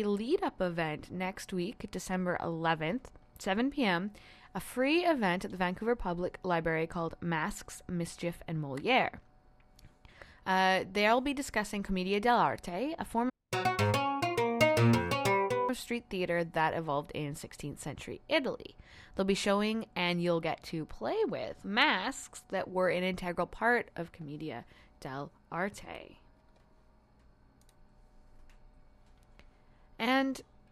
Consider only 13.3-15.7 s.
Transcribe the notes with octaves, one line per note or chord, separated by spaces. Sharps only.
F#3
F#4
G#2
C#4
F4
A#3
D#4
A#2
F2
C#4
G3
B3